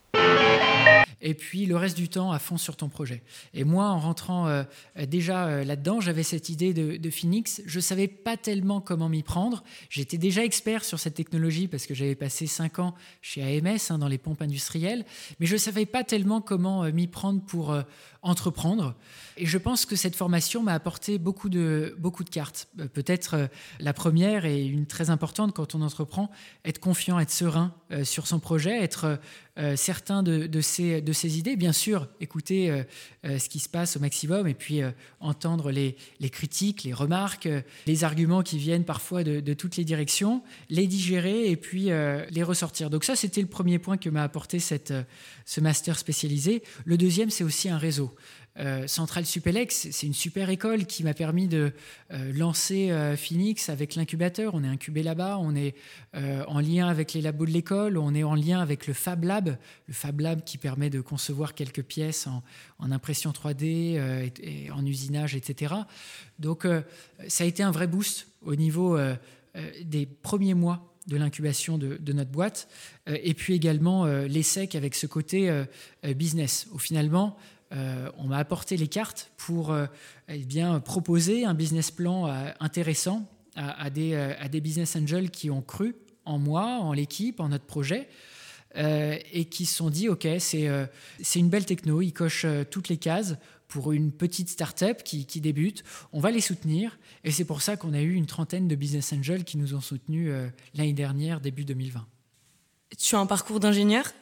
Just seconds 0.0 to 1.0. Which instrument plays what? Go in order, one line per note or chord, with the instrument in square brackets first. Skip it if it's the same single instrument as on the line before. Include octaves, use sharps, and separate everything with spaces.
[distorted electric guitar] F4 A4
C#5 G5
E5 C6
[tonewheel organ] D#5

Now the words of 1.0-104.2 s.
et puis le reste du temps à fond sur ton projet. Et moi, en rentrant euh, déjà là-dedans, j'avais cette idée de, Phoenix. Je savais pas tellement comment m'y prendre. J'étais déjà expert sur cette technologie parce que j'avais passé cinq ans chez AMS hein, dans les pompes industrielles, mais je savais pas tellement comment m'y prendre pour entreprendre. Et je pense que cette formation m'a apporté beaucoup de, beaucoup de cartes. Euh, peut-être euh, la première et une très importante quand on entreprend, être confiant, être serein euh, sur son projet, être certain de, de, ses idées. Bien sûr, écouter ce qui se passe au maximum et puis entendre les, critiques, les remarques, les arguments qui viennent parfois de, toutes les directions, les digérer et puis les ressortir. Donc ça, c'était le premier point que m'a apporté ce master spécialisé. Le deuxième, c'est aussi un réseau. Euh, Centrale Supelex, c'est une super école qui m'a permis de euh, lancer euh, Phoenix avec l'incubateur. On est incubé là-bas, on est en lien avec les labos de l'école, on est en lien avec le Fab Lab, le Fab Lab qui permet de concevoir quelques pièces en, impression 3D et, en usinage, etc. Donc ça a été un vrai boost au niveau des premiers mois de l'incubation de, notre boîte, et puis également l'ESSEC avec ce côté business, où finalement euh, on m'a apporté les cartes pour euh, eh bien, proposer un business plan euh, intéressant à, des, à, des, business angels qui ont cru en moi, en l'équipe, en notre projet. Et qui se sont dit, OK, c'est c'est une belle techno, ils cochent toutes les cases pour une petite start-up qui, qui débute. On va les soutenir. Et c'est pour ça qu'on a eu une trentaine de business angels qui nous ont soutenus l'année dernière, début 2020. Tu as un parcours d'ingénieur.